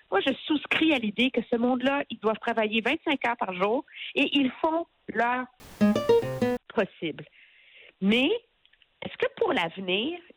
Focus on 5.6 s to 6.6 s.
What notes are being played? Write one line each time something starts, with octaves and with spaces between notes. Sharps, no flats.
G#3
D5
A#4
C3
B3